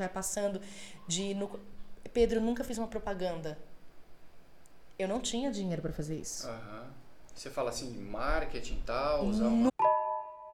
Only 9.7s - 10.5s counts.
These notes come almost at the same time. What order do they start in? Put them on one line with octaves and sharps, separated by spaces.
A5 B5 D#5